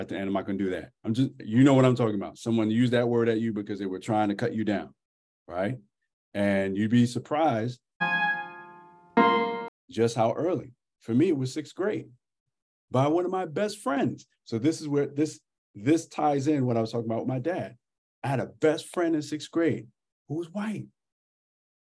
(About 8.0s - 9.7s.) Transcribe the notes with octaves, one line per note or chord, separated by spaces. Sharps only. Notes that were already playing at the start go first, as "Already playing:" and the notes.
Already playing: F3 G#5
A#3 C6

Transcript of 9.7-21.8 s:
just how early. For me, it was sixth grade by one of my best friends. So this is where this this ties in what I was talking about with my dad. I had a best friend in sixth grade who was white.